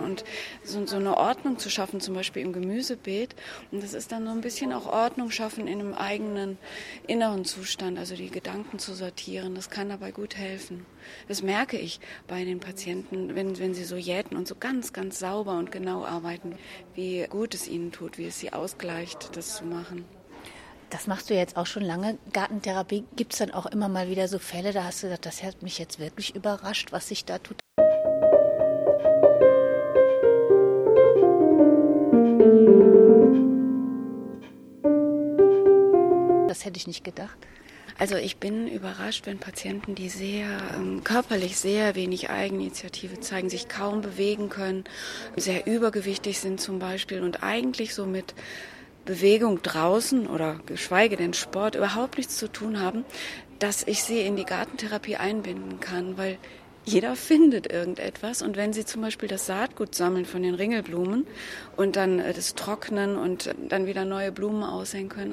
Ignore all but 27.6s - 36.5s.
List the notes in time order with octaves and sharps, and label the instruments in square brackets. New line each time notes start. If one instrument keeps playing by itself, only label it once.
[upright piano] D#5
D#5
D#5
D5
D#5
D5
D#5
D5
C5
C5
A#4
G4
A4
C5
A#4
G4
F4
D#4
D#4
D4
A#3
A3
G3
A3
A3
A#3
C4
D4
G4
G4
F4
F4
F4